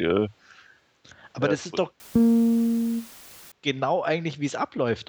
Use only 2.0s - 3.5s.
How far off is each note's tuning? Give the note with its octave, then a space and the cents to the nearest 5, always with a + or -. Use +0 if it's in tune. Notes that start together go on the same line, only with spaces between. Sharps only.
A#3 -15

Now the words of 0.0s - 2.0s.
Äh, aber das ist doch